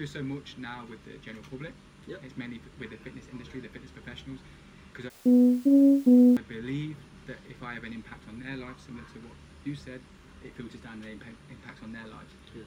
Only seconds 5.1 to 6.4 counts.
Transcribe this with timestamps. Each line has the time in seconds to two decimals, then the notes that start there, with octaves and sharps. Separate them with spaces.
5.26 B3
5.66 C#4
6.07 B3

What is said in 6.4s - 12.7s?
I believe that if I have an impact on their lives, similar to what you said, it filters down and impact, on their lives. Yes.